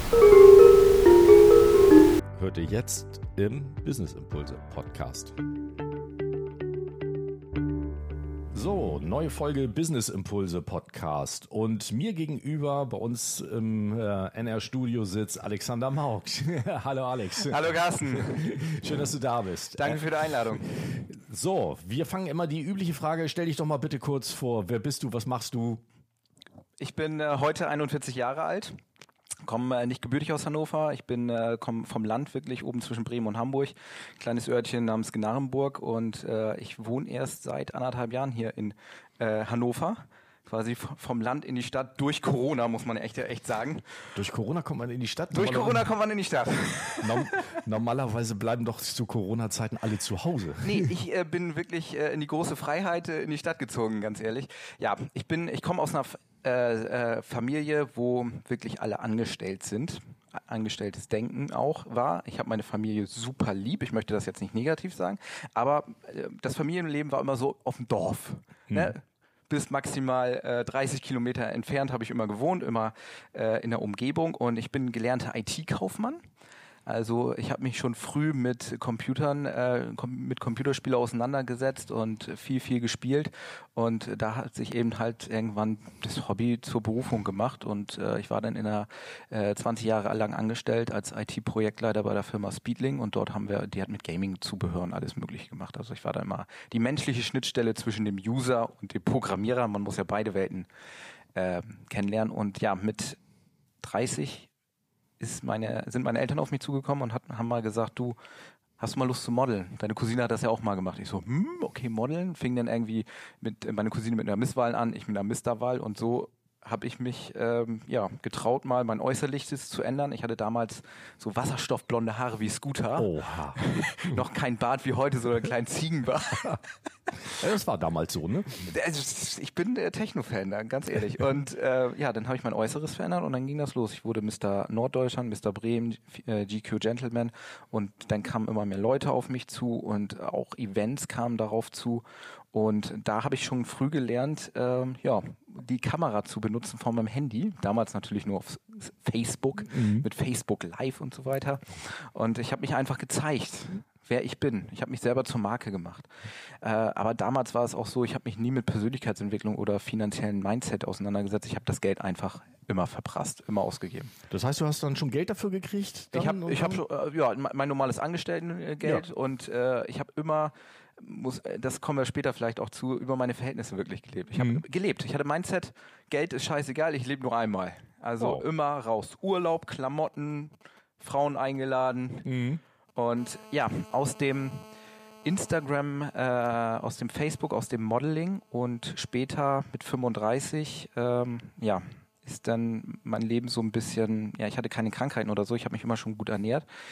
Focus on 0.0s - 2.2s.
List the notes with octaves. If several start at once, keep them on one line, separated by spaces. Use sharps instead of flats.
A#4
G#4
G4
G#4
A#4
F4
G#4
A#4
G4
D#4
F4